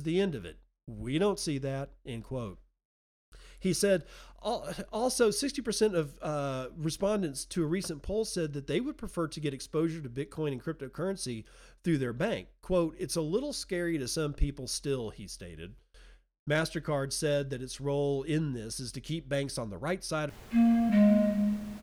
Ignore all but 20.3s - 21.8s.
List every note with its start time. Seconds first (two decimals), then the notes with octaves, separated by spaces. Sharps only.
20.52 A#3
20.91 G#3